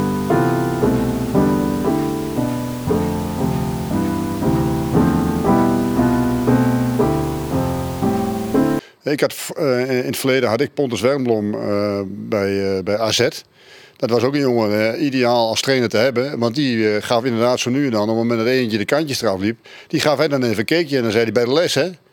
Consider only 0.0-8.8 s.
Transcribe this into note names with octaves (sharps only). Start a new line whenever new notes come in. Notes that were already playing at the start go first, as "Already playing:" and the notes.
Already playing: G2 D3 G3 B3
C3 E3 B3 F4 A4
C2 B2 A3 C4
E2 D3 G3 B3 D4
D3 A3 E4 G4
B2 B3 D4
F2 D3 F3 A3
D2 C3 F3
G2 E3 B3
D2 C3 E3
E2 D3 F3 A3 C4
B2 G3 B3 E4 G4
C2 B2 B3 F4
B2 A3 C4
D2 D3 A3 E4 G4
F2 C3 F3 C4
A2 G3 C4 G4
D3 A3 C4 E4